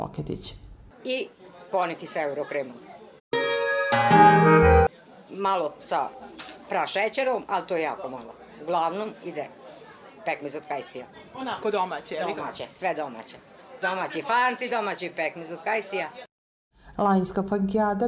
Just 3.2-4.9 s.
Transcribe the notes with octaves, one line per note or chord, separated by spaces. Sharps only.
A#4 C#5 D#6
A#2
E3 G#3 A#3 D#4 G4
D#4 A#4
D#2 B4 C5 G5